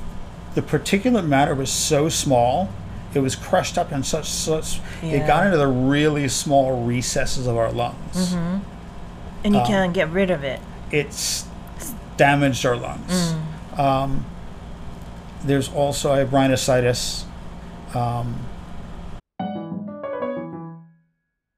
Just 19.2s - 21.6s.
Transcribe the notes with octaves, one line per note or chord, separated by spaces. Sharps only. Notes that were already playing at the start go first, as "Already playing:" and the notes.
G#2 D5 F#5
E3
G#2
D4
D4 C#5
B4
B3 C#5
E3
E3